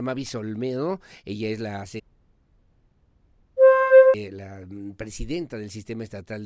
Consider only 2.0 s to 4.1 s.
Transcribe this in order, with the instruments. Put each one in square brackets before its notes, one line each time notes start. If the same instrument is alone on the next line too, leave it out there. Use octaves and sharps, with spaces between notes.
[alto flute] C5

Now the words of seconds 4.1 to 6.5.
la presidenta del sistema estatal